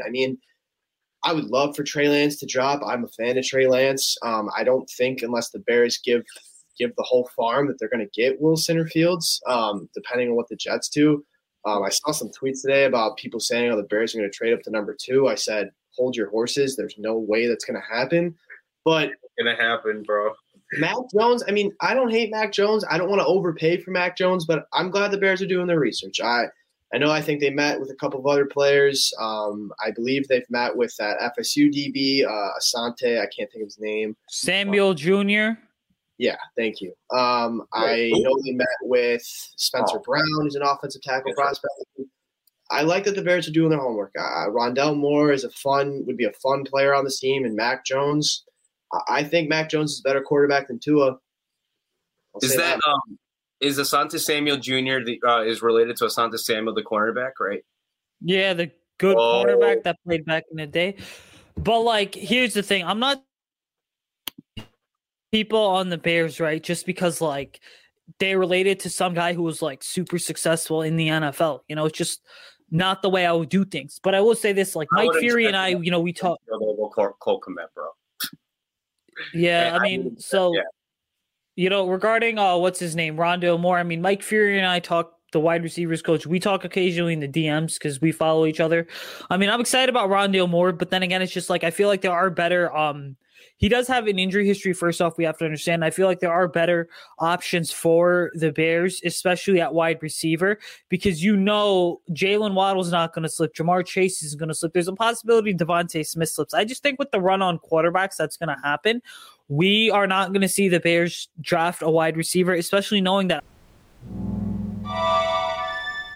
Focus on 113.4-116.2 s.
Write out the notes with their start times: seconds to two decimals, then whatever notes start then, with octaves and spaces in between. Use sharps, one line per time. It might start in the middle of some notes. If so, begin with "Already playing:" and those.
114.05 B1 G#2
114.88 E5 F#5 A#5 B5 D6
115.62 A6